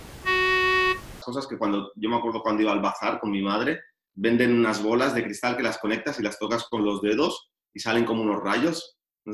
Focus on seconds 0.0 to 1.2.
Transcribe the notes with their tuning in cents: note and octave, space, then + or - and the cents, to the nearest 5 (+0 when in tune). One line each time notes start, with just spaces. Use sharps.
F#4 +10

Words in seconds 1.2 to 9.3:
cosas que cuando yo me acuerdo cuando iba al bazar con mi madre, venden unas bolas de cristal que las conectas y las tocas con los dedos y salen como unos rayos. No